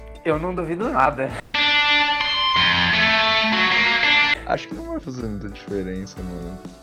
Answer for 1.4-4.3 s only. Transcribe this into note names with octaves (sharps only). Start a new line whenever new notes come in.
D4
C6
F2
A3
F#3
A#3
D4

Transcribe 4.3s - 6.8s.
Acho que não vai fazer muita diferença, mano.